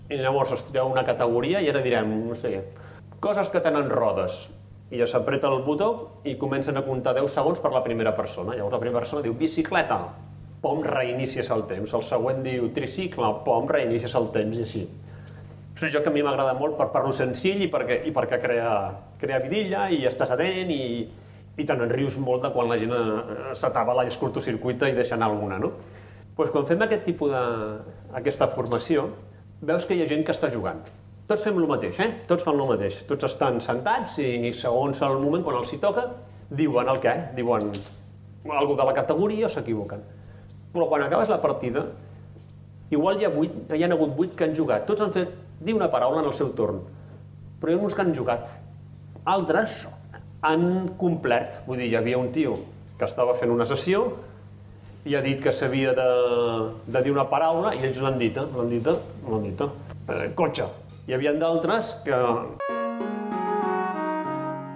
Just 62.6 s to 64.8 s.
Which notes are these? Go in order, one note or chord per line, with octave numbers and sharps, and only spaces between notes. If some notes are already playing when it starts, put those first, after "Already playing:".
Already playing: C#5
A#3
G#3
F#3 G#4
G#3
F#3 F#4
D#4
C#3 D#4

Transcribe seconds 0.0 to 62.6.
I llavors es treu una categoria i ara direm, no sé, coses que tenen rodes. I ja s'apreta el botó i comencen a comptar 10 segons per la primera persona. Llavors la primera persona diu bicicleta, pom, reinicies el temps. El següent diu tricicle, pom, reinicies el temps i així. És un joc que a mi m'agrada molt per parlo senzill i perquè, i perquè crea, crea vidilla i estàs atent i, i te n'enrius molt de quan la gent eh, s'atabala i es curtocircuita i deixa anar alguna, no? Pues quan fem aquest tipus de, aquesta formació, veus que hi ha gent que està jugant. Tots fem el mateix, eh? Tots fan el mateix. Tots estan sentats i segons el moment, quan els hi toca, diuen el què? Diuen alguna de la categoria o s'equivoquen però quan acabes la partida, igual hi ha, 8, hi ha hagut 8 que han jugat. Tots han fet dir una paraula en el seu torn, però hi ha uns que han jugat. Altres han complert. Vull dir, hi havia un tio que estava fent una sessió i ha dit que s'havia de, de dir una paraula i ells l'han dita, l'han dita, l'han dita. Eh, cotxe. Hi havia d'altres que,